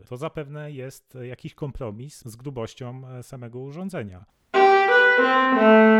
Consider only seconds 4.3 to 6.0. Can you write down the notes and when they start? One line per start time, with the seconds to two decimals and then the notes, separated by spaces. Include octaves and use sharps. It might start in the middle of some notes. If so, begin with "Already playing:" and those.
4.54 G4
4.92 B4
5.21 C4
5.56 A3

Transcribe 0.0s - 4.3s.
To zapewne jest jakiś kompromis z grubością e, samego urządzenia.